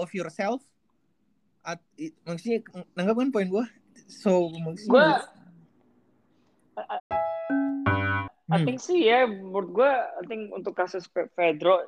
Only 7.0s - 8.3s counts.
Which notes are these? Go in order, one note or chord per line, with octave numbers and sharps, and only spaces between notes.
E5 G#5
C#4
G2